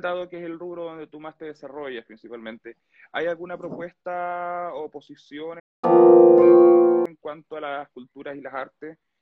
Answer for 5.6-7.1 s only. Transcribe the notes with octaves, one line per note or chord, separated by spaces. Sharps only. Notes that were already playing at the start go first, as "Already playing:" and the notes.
D#3 F3 A#3 B3
F4 C#5 G5